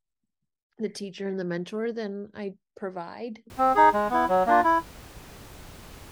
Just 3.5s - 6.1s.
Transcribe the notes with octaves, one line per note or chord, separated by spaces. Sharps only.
C4
D#4 G#4
G#3
B3 E4
F#3
A#3 D4 F4
E4